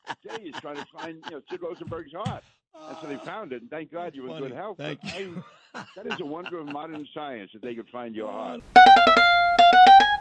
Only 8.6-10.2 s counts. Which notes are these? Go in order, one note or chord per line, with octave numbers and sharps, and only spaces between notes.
F#5
G5
F5
E5
F5
F5
F#5
G5
G#5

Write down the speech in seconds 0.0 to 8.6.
days trying to find you know Sid Rosenberg's heart, and so they found it. And thank God you were in good health. Thank But you. I, that is a wonder of modern science that they could find your Oh, heart.